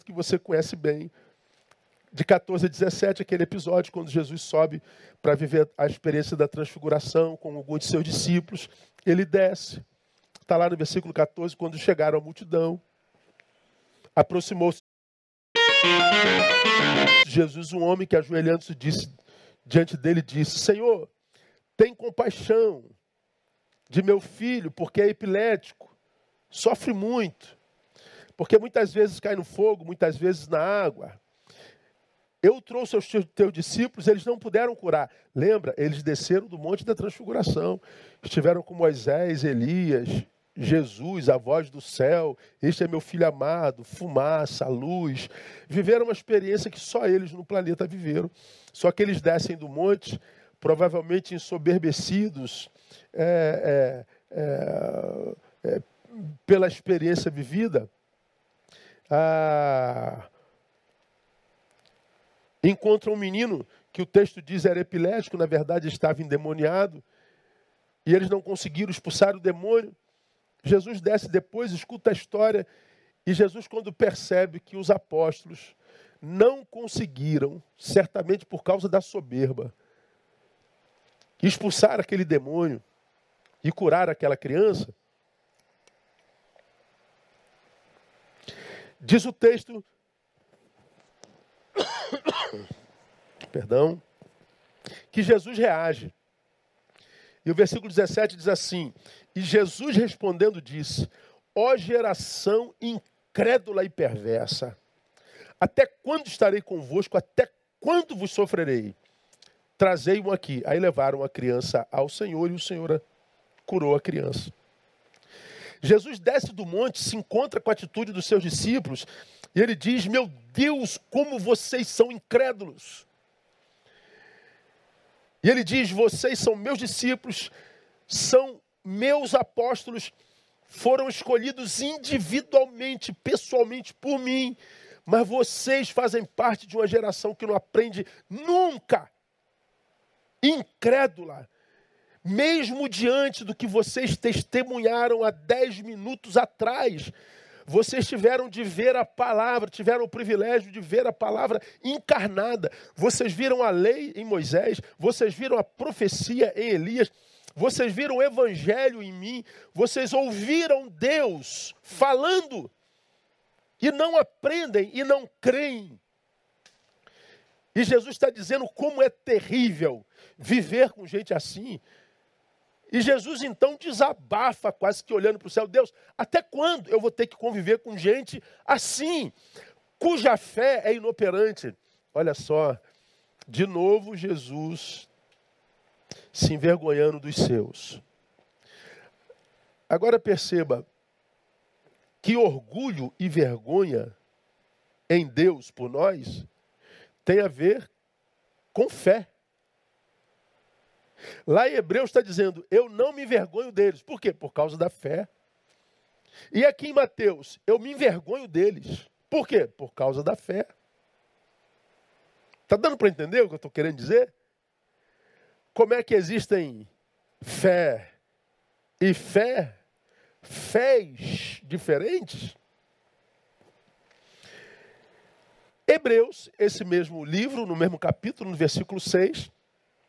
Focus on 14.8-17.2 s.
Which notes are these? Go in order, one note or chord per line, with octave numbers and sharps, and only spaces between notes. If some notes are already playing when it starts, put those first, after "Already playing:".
A#4
C#5
F3
F5
G#3
F#2
D#5
B4
A3
D2
C#2
C5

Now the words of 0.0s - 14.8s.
que você conhece bem. De 14 a 17, aquele episódio quando Jesus sobe para viver a experiência da transfiguração com alguns de seus discípulos. Ele desce. Está lá no versículo 14, quando chegaram a multidão. Aproximou-se